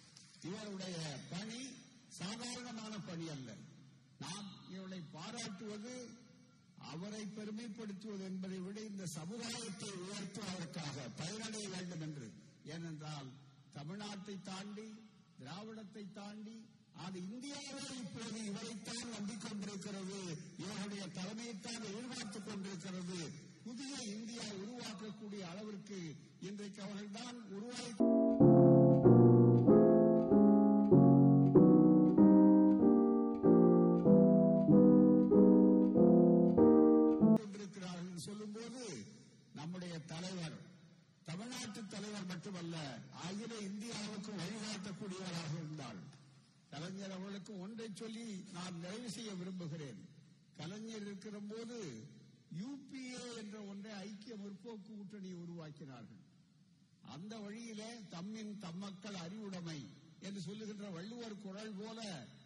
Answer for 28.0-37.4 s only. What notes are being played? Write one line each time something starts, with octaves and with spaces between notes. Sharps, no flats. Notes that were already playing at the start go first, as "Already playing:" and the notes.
Already playing: A#3 C#4 E4 G4
C#3 F3 A3 C4 F4
B2 F#3 A#3 D4 F4
E3 A3 C4 F4 G#4
G#3 C#4 E4 G4
C#3 F#3 A#3 C#4
D#3 F#3 B3 D4
G3 C4 D#4
A#3 D4 G4
F3 A#3 D4 G4
E3 G3 B3 E4
D#3 G3 B3
G3 B3 D#4 G#4
F3 G#3 B3 E4
A#3 D#4 G4 A#4
E3 A3